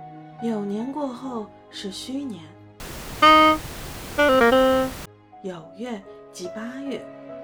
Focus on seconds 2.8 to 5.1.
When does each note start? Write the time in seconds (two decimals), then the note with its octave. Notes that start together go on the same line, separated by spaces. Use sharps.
3.23 D#4
4.18 D4
4.29 C4
4.40 A#3
4.52 C4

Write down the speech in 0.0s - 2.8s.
酉年过后是戌年，